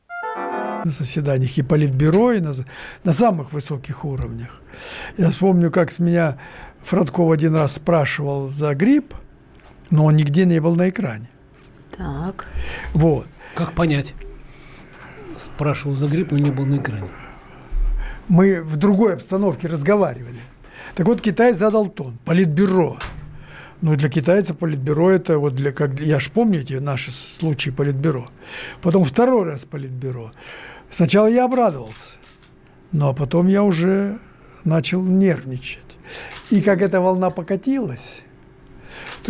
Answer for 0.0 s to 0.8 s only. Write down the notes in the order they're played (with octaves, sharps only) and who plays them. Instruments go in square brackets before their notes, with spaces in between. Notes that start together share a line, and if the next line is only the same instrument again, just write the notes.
[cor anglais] F5
[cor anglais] A4 [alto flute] B4 [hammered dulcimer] A5
[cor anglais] G3 [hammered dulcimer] B3 C#4 G4 [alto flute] F4
[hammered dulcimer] F3 G#3 [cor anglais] B3
[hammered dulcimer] F#4 E5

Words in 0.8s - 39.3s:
на заседаниях и Политбюро, и на, на самых высоких уровнях. Я вспомню, как с меня Фродков один раз спрашивал за грипп, но он нигде не был на экране. Так. Вот. Как понять? Спрашивал за грипп, но не был на экране. Мы в другой обстановке разговаривали. Так вот, Китай задал тон. Политбюро. Ну, для китайцев политбюро это вот для, как я ж помню эти наши случаи политбюро. Потом второй раз политбюро. Сначала я обрадовался, ну а потом я уже начал нервничать. И как эта волна покатилась, то